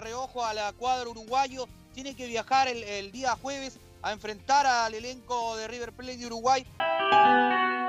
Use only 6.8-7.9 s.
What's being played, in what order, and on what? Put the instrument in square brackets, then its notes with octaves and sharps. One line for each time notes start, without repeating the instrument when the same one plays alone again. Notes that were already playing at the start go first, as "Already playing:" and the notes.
Already playing: [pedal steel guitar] E4 [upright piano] G5
[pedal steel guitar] G4
[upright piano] G#5
[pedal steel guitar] B3
F#4